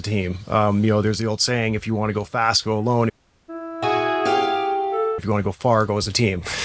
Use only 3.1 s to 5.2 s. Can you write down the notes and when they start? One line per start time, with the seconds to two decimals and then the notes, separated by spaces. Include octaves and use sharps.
3.49 E4
3.82 F#4 G#4
4.25 G4 F5
4.93 A4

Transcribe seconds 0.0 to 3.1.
a team. Um, you know, there's the old saying: if you want to go fast, go alone.